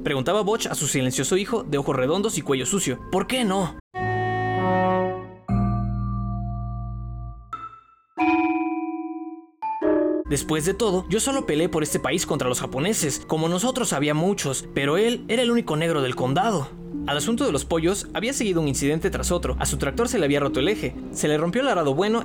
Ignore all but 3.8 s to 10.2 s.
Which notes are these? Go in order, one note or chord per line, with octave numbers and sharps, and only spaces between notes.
A1 A2 F#4
F#3
A1 A#2 G3 F5 D6
E6
D#4 E4 F#5 B5 D7 D#7
A5
D#4 F4 F#4 G#4 D5 D#5